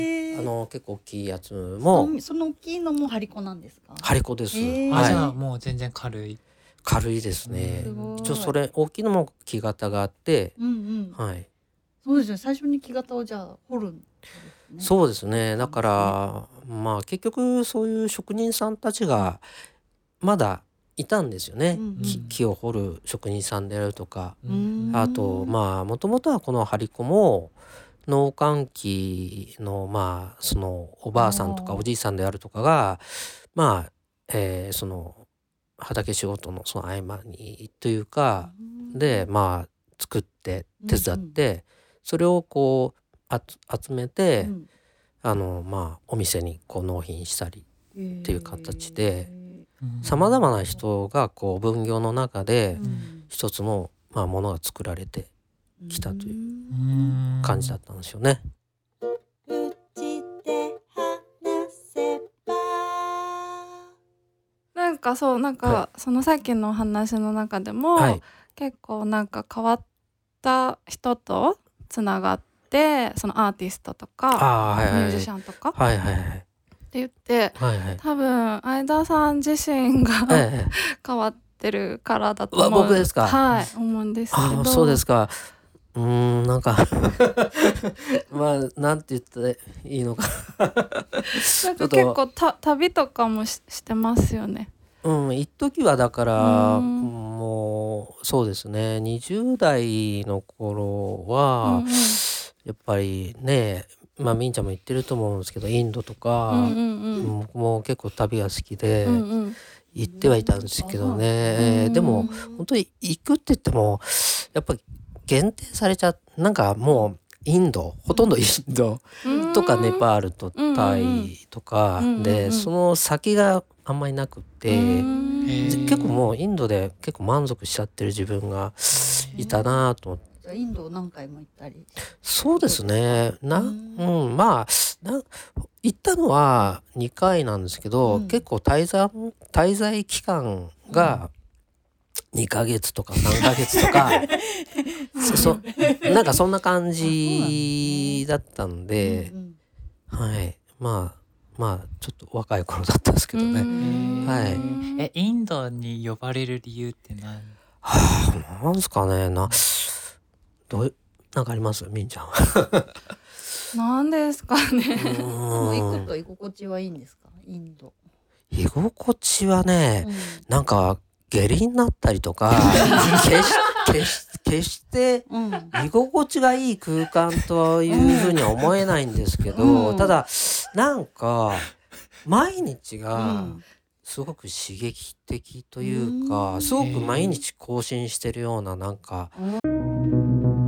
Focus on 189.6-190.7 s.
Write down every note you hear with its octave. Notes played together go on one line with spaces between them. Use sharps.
C2 D#4
B2
C2
B2
C2
B2